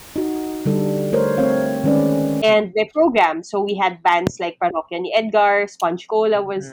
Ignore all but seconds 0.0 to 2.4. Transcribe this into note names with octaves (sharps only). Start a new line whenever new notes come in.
D#4 F#4
D3 G3 A4
A3 A#4 C5 C#5
A3 C4 C#5 F5
D#3 G#3 C#4 B4 D5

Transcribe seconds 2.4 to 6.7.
And the program, so we had bands like Parokya ni Edgar, Sponge Cola was Mhm.